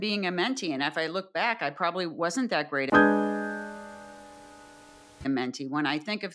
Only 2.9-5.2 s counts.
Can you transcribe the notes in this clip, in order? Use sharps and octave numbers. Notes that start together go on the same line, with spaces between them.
G#3 D4 B4 D#6 G6 G#6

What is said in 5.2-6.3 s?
a mentee. When I think of